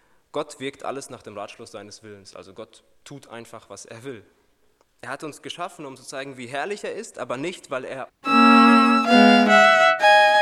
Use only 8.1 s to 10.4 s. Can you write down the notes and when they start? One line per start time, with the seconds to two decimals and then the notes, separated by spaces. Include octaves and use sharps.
8.27 A#3 C#4 E6
9.07 G#3 B3 F5
9.49 E5 F#5
10.01 D#5 G#5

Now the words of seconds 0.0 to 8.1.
Gott wirkt alles nach dem Ratschluss seines Willens. Also Gott tut einfach, was er will. Er hat uns geschaffen, um zu zeigen, wie herrlich er ist, aber nicht, weil er